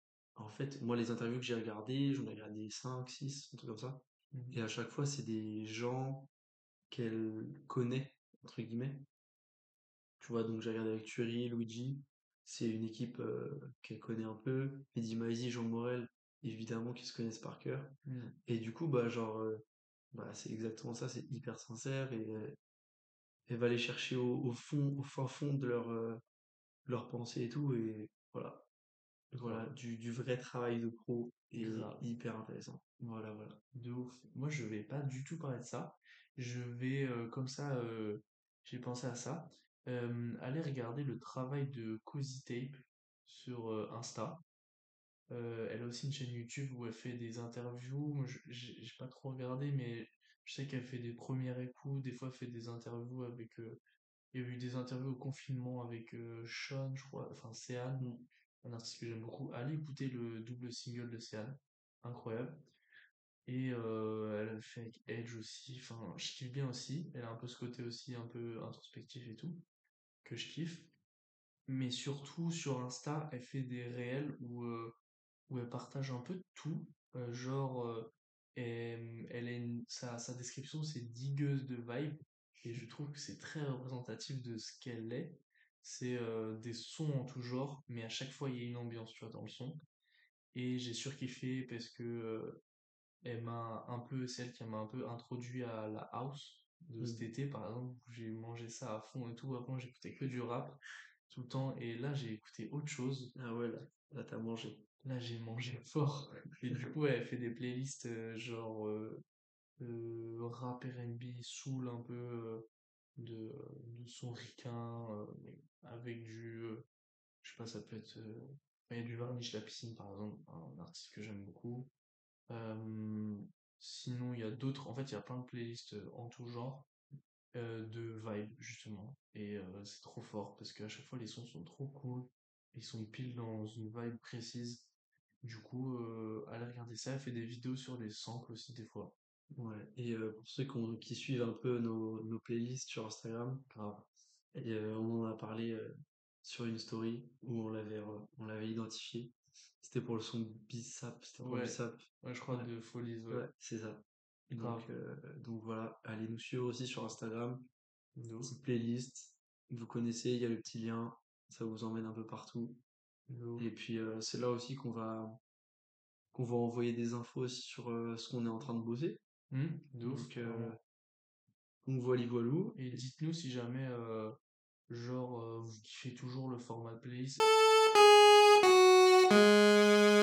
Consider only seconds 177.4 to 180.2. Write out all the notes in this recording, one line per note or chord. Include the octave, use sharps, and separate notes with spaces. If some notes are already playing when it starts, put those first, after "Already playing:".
Already playing: A4
G#4
F#4
G#3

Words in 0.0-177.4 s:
en fait, moi les interviews que j'ai regardées, j'en ai regardé 5 6 un truc comme ça. Mm. Et à chaque fois, c'est des gens qu'elle connaît, entre guillemets. Tu vois, donc j'ai regardé avec Thury, Luigi. C'est une équipe euh, qu'elle connaît un peu. Mehdi Maizi, Jean Morel, évidemment, qui se connaissent par cœur. Mm. Et du coup, bah, genre, euh, bah, c'est exactement ça, c'est hyper sincère et euh, elle va aller chercher au, au fond, au fin fond de leur, leur pensée et tout. Et voilà, voilà, du, du vrai travail de pro et Grave. hyper intéressant. Voilà, voilà. De ouf. Moi, je vais pas du tout parler de ça. Je vais, euh, comme ça, euh, j'ai pensé à ça, euh, aller regarder le travail de Cozy Tape sur euh, Insta. Elle a aussi une chaîne YouTube où elle fait des interviews. Moi, j'ai pas trop regardé, mais je sais qu'elle fait des premières écoutes. Des fois, elle fait des interviews avec. Il y a eu des interviews au confinement avec euh, Sean, je crois. Enfin, Céane, Mm. un artiste que j'aime beaucoup. Allez écouter le double single de Céane. Incroyable. Et euh, elle a fait avec Edge aussi. Enfin, je kiffe bien aussi. Elle a un peu ce côté aussi un peu introspectif et tout, que je kiffe. Mais surtout sur Insta, elle fait des réels où, euh, où elle partage un peu de tout. Genre, elle, elle une- sa, sa description, c'est digueuse de vibe. Et je trouve que c'est très représentatif de ce qu'elle est. C'est euh, des sons en tout genre, mais à chaque fois, il y a une ambiance, tu vois, dans le son. Et j'ai surkiffé parce que euh, elle m'a un peu, celle qui m'a un peu introduit à la house de cet Mm. été, par exemple, où j'ai mangé ça à fond et tout. Avant, j'écoutais que du rap tout le temps. Et là, j'ai écouté autre chose. Ah ouais, là, là t'as mangé. Là, j'ai mangé fort. Et du coup, elle fait des playlists euh, genre euh, euh, rap R&B, soul un peu euh, de, de son ricain, euh, avec du, euh, je sais pas, ça peut être, euh, il y a du Varnish La Piscine par exemple, un artiste que j'aime beaucoup. Euh, sinon, il y a d'autres, en fait, il y a plein de playlists euh, en tout genre euh, de vibe justement. Et euh, c'est trop fort parce qu'à chaque fois les sons sont trop cool. Ils sont pile dans une vibe précise. Du coup, euh, allez regarder ça. Elle fait des vidéos sur les samples aussi des fois. Ouais. Et euh, pour ceux qu'on- qui suivent un peu nos, nos playlists sur Instagram, Grave. et, euh, on en a parlé euh, sur une story où on l'avait re- on l'avait identifié. C'était pour le son Bissap, c'était pour Ouais, Bissap. ouais, je crois Ouais, de Folies, ouais. ouais, c'est ça. Donc, Grave. donc voilà, allez nous suivre aussi sur Instagram. De ouf. Petite playlist. Vous connaissez, il y a le petit lien. Ça vous emmène un peu partout. De ouf. Et puis c'est là aussi qu'on va qu'on va envoyer des infos aussi sur ce qu'on est en train de bosser. Ouf, Donc, euh, donc voilà, voilou. Et dites-nous si jamais, euh, genre, euh, vous kiffez toujours le format playlist.